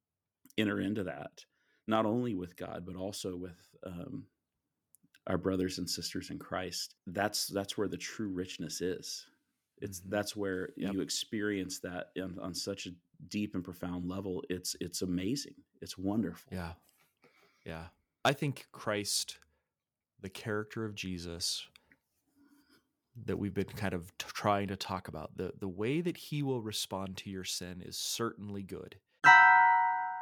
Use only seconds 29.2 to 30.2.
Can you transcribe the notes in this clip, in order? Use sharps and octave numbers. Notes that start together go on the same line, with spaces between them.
F#5 A#5 B5 E6 F6 G6